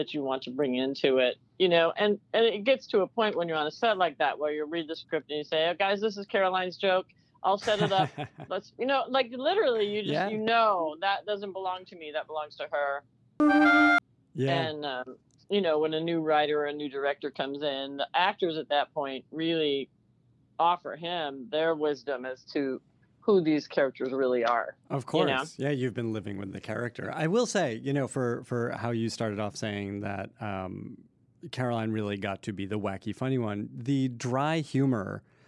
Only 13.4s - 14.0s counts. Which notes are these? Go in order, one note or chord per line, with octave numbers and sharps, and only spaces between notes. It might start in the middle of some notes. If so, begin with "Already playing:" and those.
Already playing: D4
G5
G5
F5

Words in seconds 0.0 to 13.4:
that you want to bring into it you know and and it gets to a point when you're on a set like that where you read the script and you say oh guys this is caroline's joke i'll set it up let's you know like literally you just Yeah. you know that doesn't belong to me that belongs to her